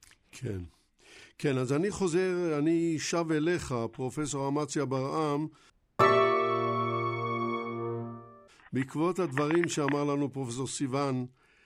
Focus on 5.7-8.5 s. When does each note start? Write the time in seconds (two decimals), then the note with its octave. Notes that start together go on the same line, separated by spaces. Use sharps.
5.99 A#2 G4 D5 E5 C#6 E6 B6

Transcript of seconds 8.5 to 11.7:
בעקבות הדברים שאמר לנו פרופסור סיון,